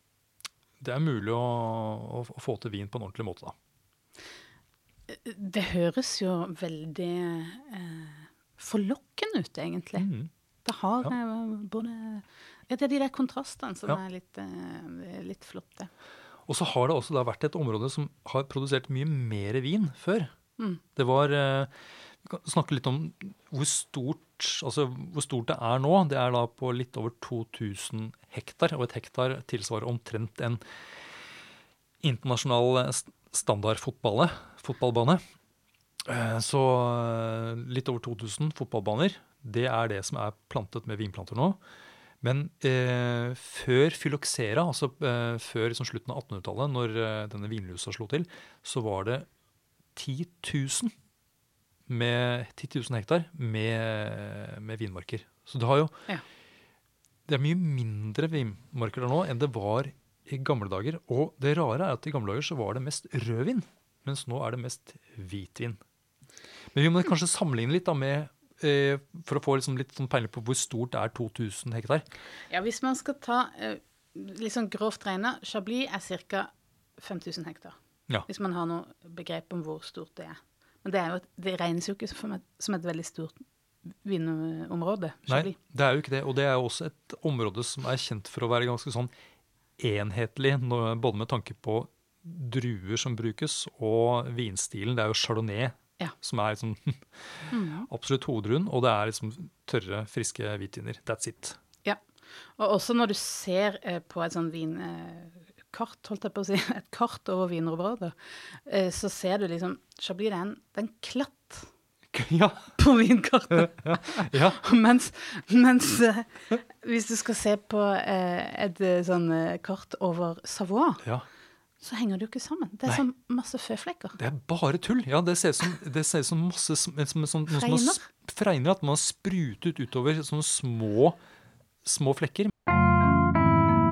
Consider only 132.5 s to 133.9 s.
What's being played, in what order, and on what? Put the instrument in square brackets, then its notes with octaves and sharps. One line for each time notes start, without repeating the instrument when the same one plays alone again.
[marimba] F2 C#3 F#3 A3 [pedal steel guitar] F4
[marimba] E3 A3 C#4
[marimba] G#2 D#3 G#3 C4 [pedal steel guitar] E4
[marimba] F3 A#3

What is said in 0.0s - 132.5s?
Det er mulig å, å, få til vin på en ordentlig måte, da. Det høres jo veldig eh, forlokkende ut, egentlig. Mm. Det har Ja. eh, både Det er de der kontrastene som Ja. er litt, eh, litt flotte. Og så har det også da vært et område som har produsert mye mer vin før. Mm. Det var eh, Vi kan snakke litt om hvor stort, altså hvor stort det er nå. Det er da på litt over 2000 hektar, og et hektar tilsvarer omtrent en internasjonal standardfotballbane. fotballbane. Eh, Så eh, litt over 2000 fotballbaner. Det er det som er plantet med vinplanter nå. Men eh, før fyloksera, altså eh, før liksom slutten av 1800-tallet, når eh, denne vinlusa slo til, så var det 10 000, med, 10 000 hektar med, med vinmarker. Så det har jo Ja. Det er mye mindre vinmarker der nå enn det var i gamle dager. Og det rare er at i gamle dager så var det mest rødvin, mens nå er det mest hvitvin. Men vi må kanskje sammenligne litt da med eh, For å få liksom litt sånn peiling på hvor stort det er 2000 hektar. Ja, hvis man skal ta eh, litt sånn grovt regna, Chablis er ca. 5000 hektar. Ja. Hvis man har noe begrep om hvor stort det er. Men det, er jo et, det regnes jo ikke som et, som et veldig stort vinområde. Nei, det er jo ikke det. Og det er jo også et område som er kjent for å være ganske sånn enhetlig, både med tanke på druer som brukes, og vinstilen. Det er jo chardonnay Ja. som er liksom absolutt hovedrund, og det er liksom tørre, friske hvitviner. That's it. Ja. Og også når du ser eh, på et sånn vinkart, holdt jeg på å si, et kart over vinområder, eh, så ser du liksom Chablis det er en, det er en klatt Ja. på vinkartet. ja. mens mens eh, hvis du skal se på eh, et sånn kart over Savoie, ja. så henger det jo ikke sammen. Det er Nei. sånn masse føflekker. Det er bare tull. Ja, det ser ut som, det ser som masse som, som, som, noe som har Fregner. fregner. At man har sprutet utover sånne små, små flekker.